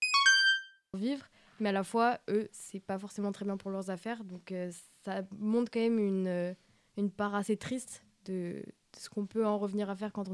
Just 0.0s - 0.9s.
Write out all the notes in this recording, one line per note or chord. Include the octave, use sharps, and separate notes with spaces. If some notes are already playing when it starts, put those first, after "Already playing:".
D#7
C#6
G6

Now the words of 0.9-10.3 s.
vivre, mais à la fois, eux, c'est pas forcément très bien pour leurs affaires. Donc, euh, ça montre quand même une, euh, une part assez triste de, de ce qu'on peut en revenir à faire quand on